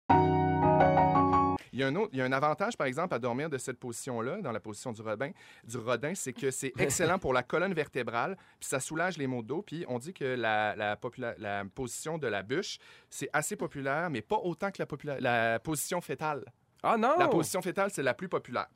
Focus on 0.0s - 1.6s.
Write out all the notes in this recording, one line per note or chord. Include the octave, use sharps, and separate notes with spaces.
F#2 D#3 F#3 F#5 A#5
F#2 D#3 F#3 D#5 G#5
C#5 F#5
F#5 A#5
F#2 F#3 C#4 G#5 C#6
G#5 C#6